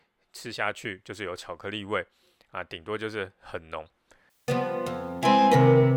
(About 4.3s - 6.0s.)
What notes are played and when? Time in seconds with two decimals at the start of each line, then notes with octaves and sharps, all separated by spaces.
4.48 F3 G3 B3
4.86 F2
5.23 G#3 C4 E4 B4 G#5
5.51 C3 D#3 A#4 B4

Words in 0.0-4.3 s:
吃下去就是有巧克力味啊，顶多就是很浓。